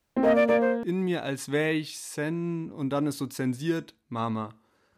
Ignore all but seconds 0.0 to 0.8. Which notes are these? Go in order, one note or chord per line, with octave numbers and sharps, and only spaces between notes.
C4
A#3 D#5
D5
A#3 D5
C5